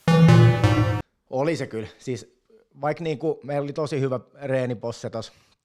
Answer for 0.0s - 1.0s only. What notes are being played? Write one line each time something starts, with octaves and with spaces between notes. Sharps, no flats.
E3
A#2
G#2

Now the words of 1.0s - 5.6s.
oli se kyllä. Siis vaikka niinku, meillä oli tosi hyvä reeniposse tuossa